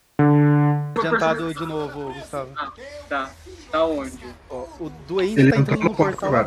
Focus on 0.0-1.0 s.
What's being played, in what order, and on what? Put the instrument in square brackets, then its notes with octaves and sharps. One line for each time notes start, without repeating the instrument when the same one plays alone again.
[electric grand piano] D3